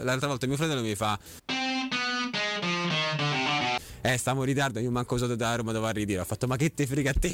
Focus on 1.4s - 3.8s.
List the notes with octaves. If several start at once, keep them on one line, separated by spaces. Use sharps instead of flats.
C4
B3
G#3
F3
D#3
D3
C3
D3
B2